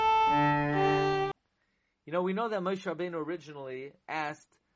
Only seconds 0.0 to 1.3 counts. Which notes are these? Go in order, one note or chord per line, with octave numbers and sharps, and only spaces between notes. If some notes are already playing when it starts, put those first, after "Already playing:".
Already playing: A4
D3
G4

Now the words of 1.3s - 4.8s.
You know, we know that Moshe Rabbeinu originally asked